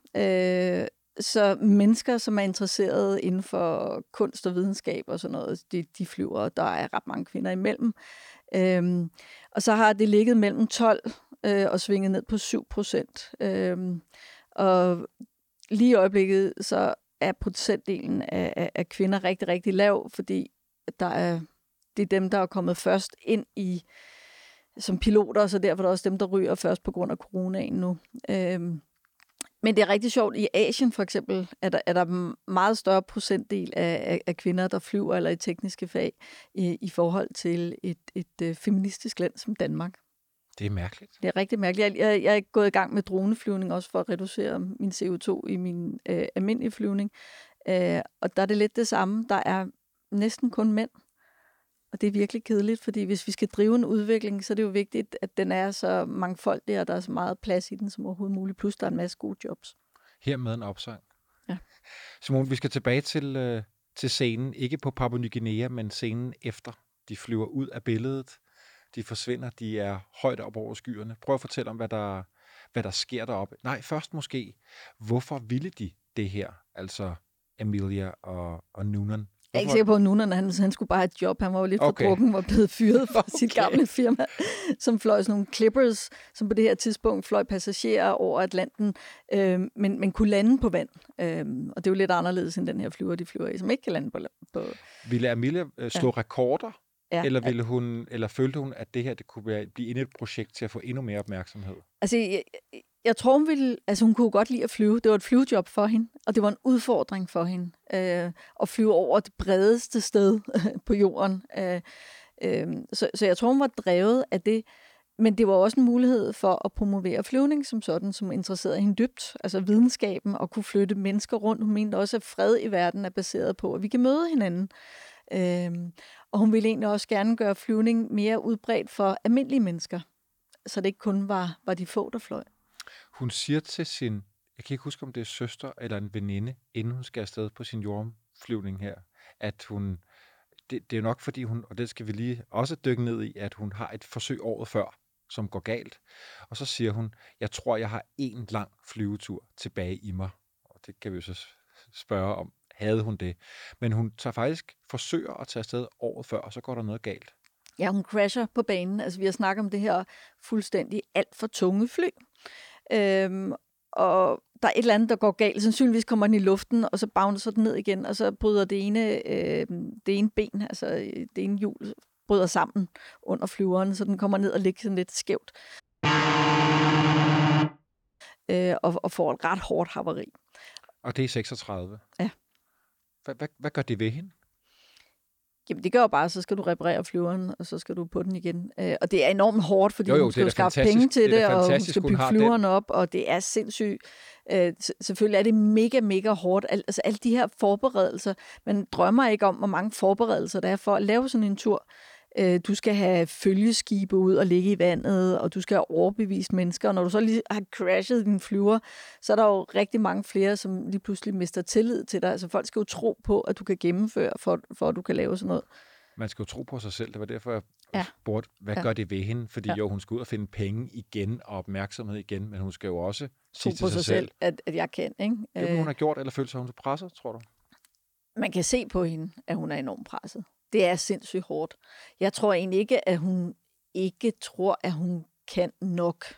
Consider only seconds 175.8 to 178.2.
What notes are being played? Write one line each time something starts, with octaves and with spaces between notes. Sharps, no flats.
D3 D#3